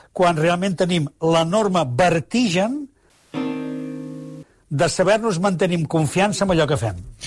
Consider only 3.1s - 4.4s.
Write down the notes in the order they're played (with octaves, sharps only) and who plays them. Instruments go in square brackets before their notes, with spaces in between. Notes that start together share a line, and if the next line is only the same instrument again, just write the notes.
[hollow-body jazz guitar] D#3 C4 D4